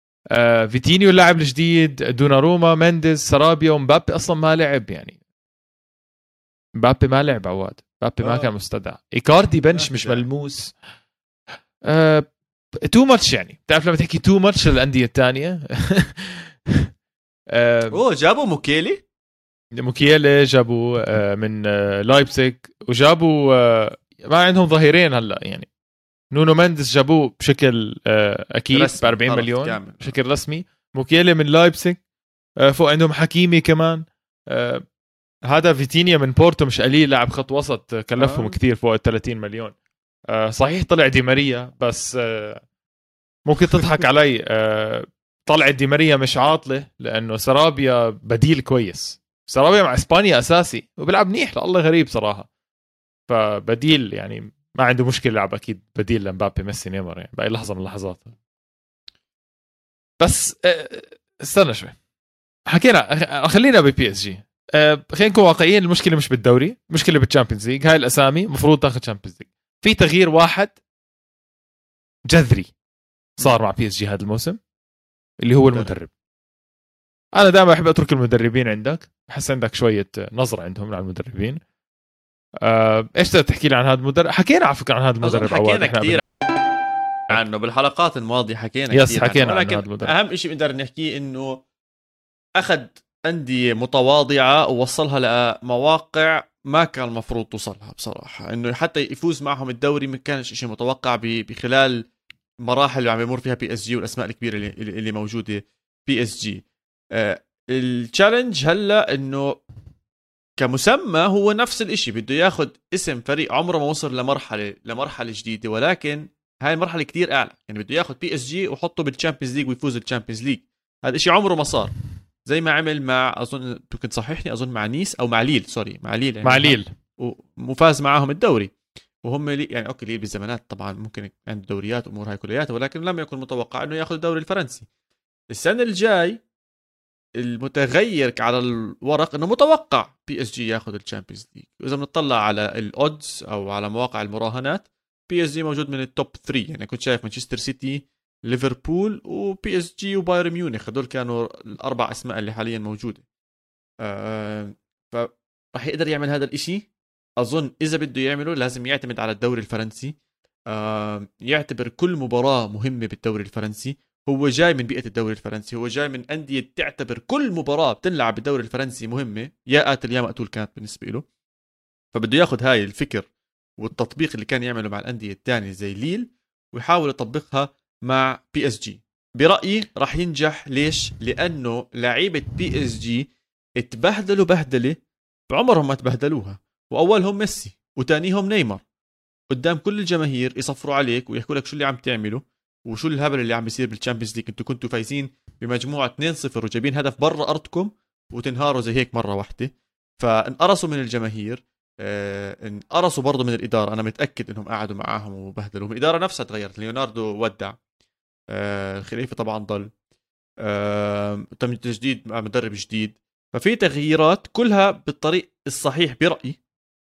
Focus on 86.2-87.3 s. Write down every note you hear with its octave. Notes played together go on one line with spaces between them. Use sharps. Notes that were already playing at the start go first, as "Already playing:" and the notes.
G5
E4
G5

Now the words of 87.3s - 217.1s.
عنه بالحلقات الماضية حكينا yes كثير حكينا عنه. عن هذا المدرب. أهم شيء بنقدر نحكيه إنه أخذ أندية متواضعة ووصلها لمواقع ما كان المفروض توصلها بصراحة. إنه حتى يفوز معهم الدوري ما كانش شيء متوقع بخلال مراحل اللي عم يمر فيها PSG والأسماء الكبيرة اللي, اللي موجودة PSG ال challenge هلا إنه كمسمى هو نفس الإشي بده ياخذ اسم فريق عمره ما وصل لمرحله لمرحلة جديدة ولكن هاي المرحلة كتير أعلى. يعني بده ياخذ PSG وحطه بال Champions League ويفوز ال Champions League هذا الشيء عمره ما صار. زي ما عمل مع أظن كنت صححني أظن مع نيس أو مع ليل sorry مع ليل يعني. مع ليل. وفاز معاهم الدوري. وهم لي يعني okay ليل بالزمانات طبعا ممكن عنده دوريات امور هاي كلياتها ولكن لم يكن متوقع إنه يأخذ الدوري الفرنسي. السنة الجاي المتغير على الورق إنه متوقع PSG ياخذ ال Champions League. وإذا بنطلع على ال odds أو على مواقع المراهنات PSG موجود من ال top 3 يعني كنت شايف مانشستر سيتي ليفربول و PSG وبايرن ميونخ. هدول كانوا الأربع أسماء اللي حاليا موجودة. آه فراح يقدر يعمل هذا الإشي. أظن إذا بده يعمله لازم يعتمد على الدوري الفرنسي. آه يعتبر كل مباراة مهمة بالدوري الفرنسي. هو جاي من بيئة الدوري الفرنسي. هو جاي من أندية تعتبر كل مباراة بتنلعب بالدوري الفرنسي مهمة. يا قاتل يا مقتول كانت بالنسبة له. فبده ياخذ هاي الفكر والتطبيق اللي كان يعمله مع الأندية الثانية زي ليل ويحاول يطبقها مع PSG برأيي راح ينجح. ليش؟ لأنه لعيبة PSG اتبهدلوا بهدلة بعمرهم ما تبهدلوها. وأولهم ميسي وثانيهم نيمار. قدام كل الجماهير يصفروا عليك ويحكوا لك شو اللي عم تعمله وشو الهبل اللي عم بيصير بال Champions League أنتوا كنتوا فايزين بمجموعة 2-0 وجايبين هدف برا أرضكم وتنهاروا زي هيك مرة واحدة. فانقرصوا من الجماهير آه، انقرصوا برضه من الإدارة. أنا متأكد إنهم قعدوا معاهم وبهدلوا. الإدارة نفسها تغيرت. ليوناردو ودع. الخليفة طبعا ضل. آه، تم تجديد مع مدرب جديد. ففي تغييرات كلها بالطريق الصحيح برأيي.